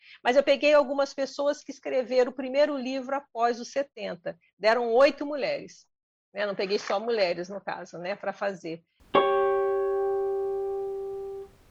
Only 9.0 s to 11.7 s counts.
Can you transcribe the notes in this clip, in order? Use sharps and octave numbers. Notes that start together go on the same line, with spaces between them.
G4 C#5 C#6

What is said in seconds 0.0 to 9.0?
Mas eu peguei algumas pessoas que escreveram o primeiro livro após os 70. Deram oito mulheres. Né? Não peguei só mulheres, no caso, né, para fazer.